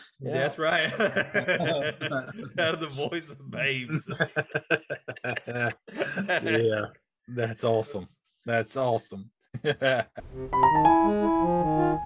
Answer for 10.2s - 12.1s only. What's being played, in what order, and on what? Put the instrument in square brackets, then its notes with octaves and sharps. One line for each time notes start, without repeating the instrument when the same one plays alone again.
[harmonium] C3
[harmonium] C3 [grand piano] B5
[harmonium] D#3 [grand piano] A#5
[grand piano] A5
[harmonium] E4 [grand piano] G#5
[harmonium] G#3
E4
F3
D#3
F4